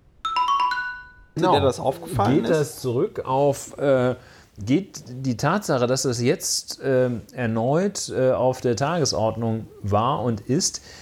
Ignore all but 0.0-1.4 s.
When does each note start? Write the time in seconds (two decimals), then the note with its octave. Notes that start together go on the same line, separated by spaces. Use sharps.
0.25 E6
0.36 B5
0.48 C#6
0.60 B5
0.71 F#6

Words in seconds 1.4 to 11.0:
Genau. der das aufgefallen geht ist? das zurück auf äh, geht die Tatsache, dass das jetzt ähm, erneut äh, auf der Tagesordnung war und ist,